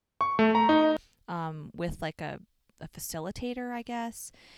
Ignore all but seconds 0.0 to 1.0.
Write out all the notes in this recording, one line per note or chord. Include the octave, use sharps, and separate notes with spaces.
C#6
A3
A#5
D#4